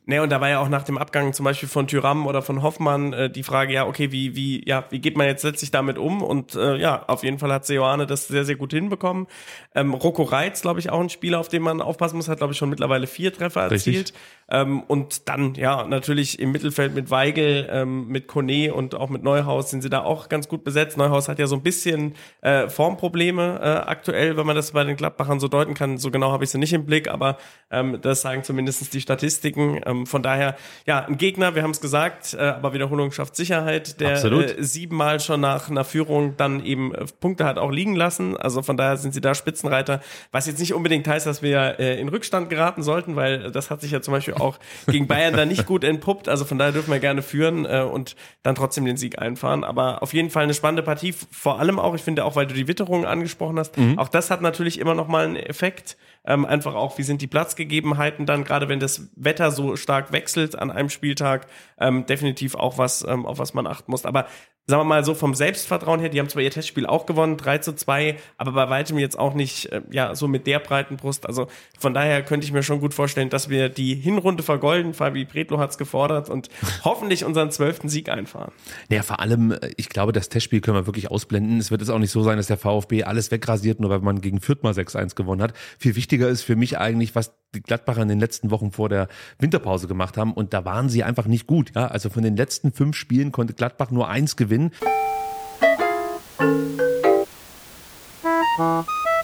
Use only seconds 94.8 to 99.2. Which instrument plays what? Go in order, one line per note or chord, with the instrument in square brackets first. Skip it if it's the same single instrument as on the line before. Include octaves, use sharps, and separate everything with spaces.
[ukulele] A4 G5
C#4 D#5 E5
E4 F4 G#4 F5
[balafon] D#3 C#4 A4 A#4
B4
E4 G4 A4 D5 F5 G5
[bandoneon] E4
A#5
E3
D#6
E5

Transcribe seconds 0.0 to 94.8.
Ne, und da war ja auch nach dem Abgang zum Beispiel von Tyram oder von Hoffmann äh, die Frage, ja, okay, wie, wie, ja, wie geht man jetzt letztlich damit um? Und äh, ja, auf jeden Fall hat Seoane das sehr, sehr gut hinbekommen. Ähm, Rocco Reitz, glaube ich, auch ein Spieler, auf den man aufpassen muss, hat, glaube ich, schon mittlerweile vier Treffer Richtig. Ähm, und dann, ja, natürlich im Mittelfeld mit Weigel, ähm, mit Kone und auch mit Neuhaus sind sie da auch ganz gut besetzt. Neuhaus hat ja so ein bisschen äh, Formprobleme äh, aktuell, wenn man das bei den Gladbachern so deuten kann. So genau habe ich sie nicht im Blick, aber ähm, das sagen zumindest die Statistiken. Ähm, von daher, ja, ein Gegner, wir haben es gesagt, äh, aber Wiederholung schafft Sicherheit, der Absolut. äh, siebenmal schon nach einer Führung dann eben äh, Punkte hat auch liegen lassen. Also von daher sind sie da Spitzenreiter, was jetzt nicht unbedingt heißt, dass wir äh, in Rückstand geraten sollten, weil das hat sich ja zum Beispiel auch gegen Bayern da nicht gut entpuppt. Also von daher dürfen wir gerne führen äh, und dann trotzdem den Sieg einfahren. Aber auf jeden Fall eine spannende Partie, vor allem auch, ich finde auch, weil du die Witterung angesprochen hast, auch das hat natürlich immer noch mal einen Effekt. Ähm, einfach auch, wie sind die Platzgegebenheiten dann, gerade wenn das Wetter so stark wechselt an einem Spieltag, ähm, definitiv auch was, ähm, auf was man achten muss. Aber sagen wir mal so vom Selbstvertrauen her, die haben zwar ihr Testspiel auch gewonnen, 3 zu 2, aber bei weitem jetzt auch nicht, äh, ja, so mit der breiten Brust. Also von daher könnte ich mir schon gut vorstellen, dass wir die Hinrunde vergolden. Fabi Bredlo hat's gefordert und hoffentlich unseren zwölften Sieg einfahren. Naja, vor allem, äh, ich glaube, das Testspiel können wir wirklich ausblenden. Es wird jetzt auch nicht so sein, dass der VfB alles wegrasiert, nur weil man gegen Fürth mal 6-1 gewonnen hat. Viel wichtiger ist für mich eigentlich, was die Gladbacher in den letzten Wochen vor der Winterpause gemacht haben. Und da waren sie einfach nicht gut. Ja, also von den letzten fünf Spielen konnte Gladbach nur eins gewinnen.